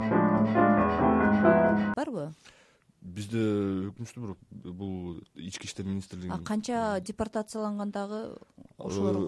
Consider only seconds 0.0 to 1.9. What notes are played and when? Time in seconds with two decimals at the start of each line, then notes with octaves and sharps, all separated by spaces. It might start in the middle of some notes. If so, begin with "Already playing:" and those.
Already playing: A2
0.11 F3 G#3 D4
0.33 A2
0.55 G#3 D4 F4
0.77 E2
0.98 C3 E3 A3
1.20 G#2
1.43 F3 B3 E4
1.64 G#2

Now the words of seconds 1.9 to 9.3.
барбы бизде өкүнүчтүү бирок бул ички иштер министрлигинин канча депортацияланган дагы ошолорго